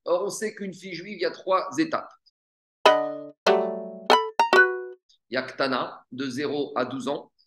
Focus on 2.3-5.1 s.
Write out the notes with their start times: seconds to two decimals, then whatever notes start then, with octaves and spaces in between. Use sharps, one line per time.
2.86 D3 D#5 B5
3.46 F#3 G3 A3
4.10 A4 G#5 B5
4.39 A#5
4.53 F#4 B4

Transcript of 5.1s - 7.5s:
Il y a Ktana, de 0 à 12 ans.